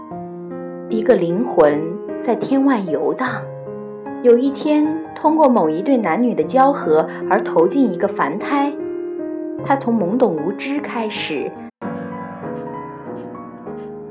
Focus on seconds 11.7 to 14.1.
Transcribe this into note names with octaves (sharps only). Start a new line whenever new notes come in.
G#1 F#2 E3 A#3 C#4
B5
D#2 C#3 E3 B3 D#4
A#5
B5
A#1 A#2 F#3 B3 D#4
C#6
D#2 D#3 G#3